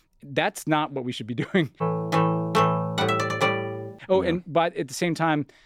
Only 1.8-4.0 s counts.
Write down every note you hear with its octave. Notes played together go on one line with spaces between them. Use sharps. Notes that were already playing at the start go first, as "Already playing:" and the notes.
Already playing: A2 E3 A3
A2 E3 A3
A2 E3 A3
A2 G3 F#5
E5
D5
D5
A2 G3 D5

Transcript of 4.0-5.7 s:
Oh, and but at the same time,